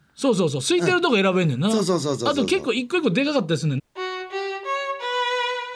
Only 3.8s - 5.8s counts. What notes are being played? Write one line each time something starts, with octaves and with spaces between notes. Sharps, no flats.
F#4
G4
C#5
B4